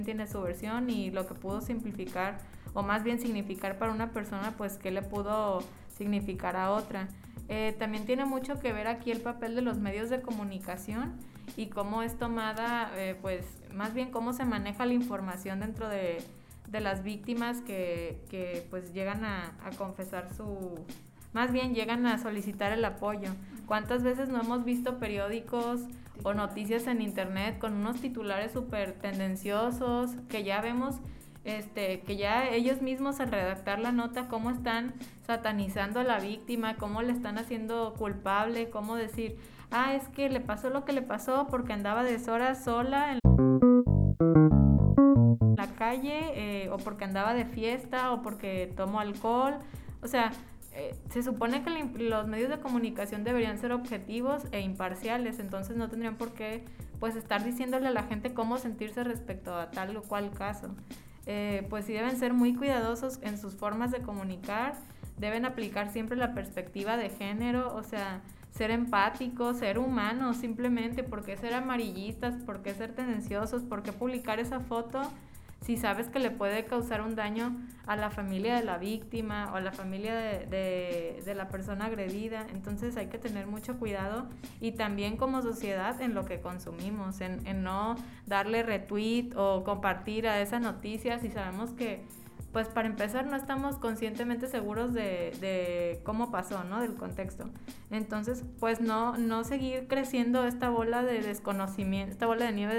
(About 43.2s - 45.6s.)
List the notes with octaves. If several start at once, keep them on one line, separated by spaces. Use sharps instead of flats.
B1
C3
B3
G1
E3
D#3
C#2
G1
C#4
A#2
A2